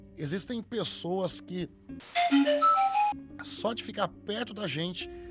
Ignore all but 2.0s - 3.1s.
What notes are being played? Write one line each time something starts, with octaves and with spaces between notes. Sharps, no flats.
F5
C#4
D5
E6
G5
G#5